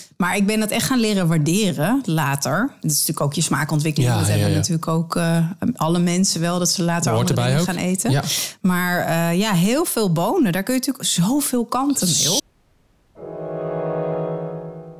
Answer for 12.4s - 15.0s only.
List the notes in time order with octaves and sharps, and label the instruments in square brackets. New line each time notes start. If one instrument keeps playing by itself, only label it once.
[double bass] D#3 E3 [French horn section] F#4 G#4 C#5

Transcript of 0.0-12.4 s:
Maar ik ben dat echt gaan leren waarderen later. Dat is natuurlijk ook je smaakontwikkeling. Ja, dat ja, hebben ja. natuurlijk ook eh, alle mensen wel, dat ze later Hoort andere dingen ook. gaan eten. Maar eh, ja, heel veel bonen. Daar kun je natuurlijk zoveel kanten mee op.